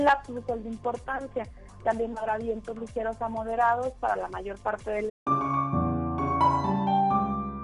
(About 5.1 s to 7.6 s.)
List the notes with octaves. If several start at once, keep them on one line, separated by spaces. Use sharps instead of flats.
C#3 D6
C#6
D6
E2
C#3 C#6
B5
G3 A5
G5
C#2 D6